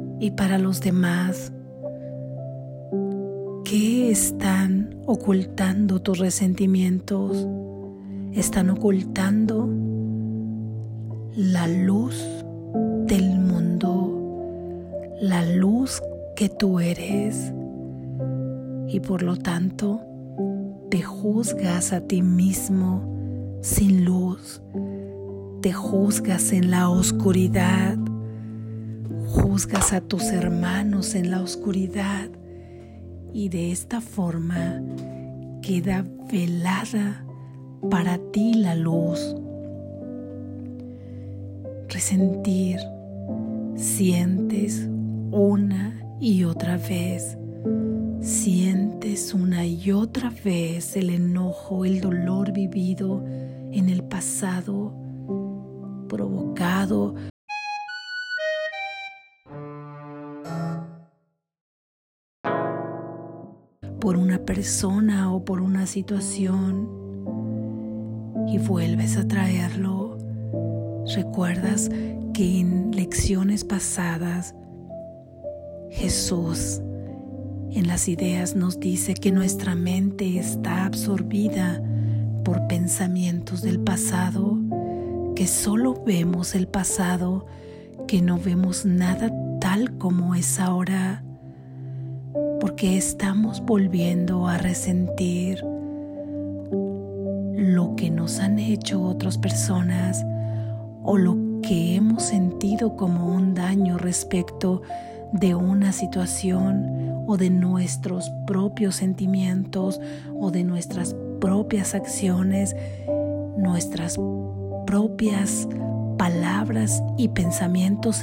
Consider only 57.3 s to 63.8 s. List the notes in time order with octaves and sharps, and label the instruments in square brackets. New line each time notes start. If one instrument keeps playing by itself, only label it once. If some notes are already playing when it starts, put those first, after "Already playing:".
[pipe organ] G#5
F#6
D#5
G5
[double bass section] D3
[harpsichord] G2 C#3 E3
[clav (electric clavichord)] A#2 C#3 E3 G#3